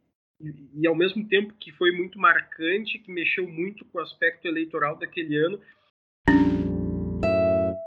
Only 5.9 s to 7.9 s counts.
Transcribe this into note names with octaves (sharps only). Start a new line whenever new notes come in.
A#1 F2 G3 C#4 D4
F#2 A2 E5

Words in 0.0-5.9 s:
e, e, ao mesmo tempo que foi muito marcante, que mexeu muito com o aspecto eleitoral daquele ano,